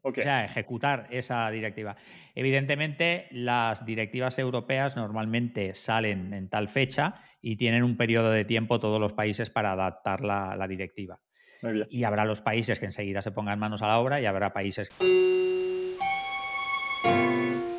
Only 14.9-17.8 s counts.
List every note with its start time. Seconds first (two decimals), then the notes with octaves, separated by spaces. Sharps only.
15.00 F#3
16.01 G5 C#6
17.04 A2 C3 B3 F4 A#4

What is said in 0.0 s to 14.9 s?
O sea, ejecutar esa directiva. Evidentemente, las directivas europeas normalmente salen en tal fecha y tienen un periodo de tiempo todos los países para adaptar la, directiva. Y habrá los países que enseguida se pongan manos a la obra y habrá países